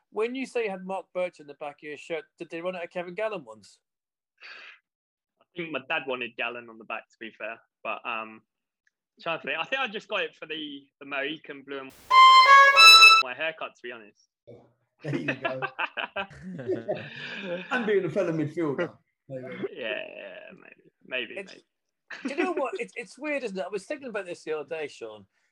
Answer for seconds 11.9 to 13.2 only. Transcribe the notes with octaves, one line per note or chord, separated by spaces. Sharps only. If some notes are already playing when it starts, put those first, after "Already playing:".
C6
C#5
E6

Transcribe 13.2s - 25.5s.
white haircut, to be honest. There you go. and being a fellow midfielder. yeah, yeah, maybe, maybe, It's- maybe. Do you know what? It's, it's weird, isn't it? I was thinking about this the other day, Sean